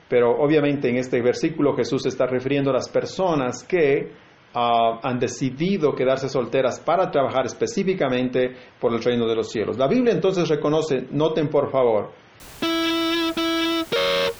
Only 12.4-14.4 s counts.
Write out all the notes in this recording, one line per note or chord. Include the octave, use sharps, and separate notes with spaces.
E4
E4
A#4 C#5